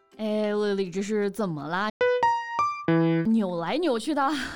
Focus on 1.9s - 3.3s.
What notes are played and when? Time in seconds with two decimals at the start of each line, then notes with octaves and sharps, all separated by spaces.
2.01 B4
2.23 A#5
2.59 D6
2.88 E3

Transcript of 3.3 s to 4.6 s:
扭来扭去的。